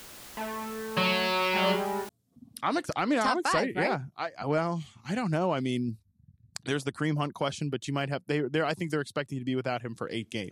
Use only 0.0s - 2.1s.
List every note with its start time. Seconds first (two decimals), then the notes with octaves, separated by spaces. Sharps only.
0.37 A3
0.97 F#3
1.53 G3 G#3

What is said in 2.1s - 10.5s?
I'm ex- I mean, Top I'm five, excited. right? Yeah. I- well, I don't know. I mean, There's the Kareem Hunt question, but you might have they they're I think they're expecting to be without him for eight games.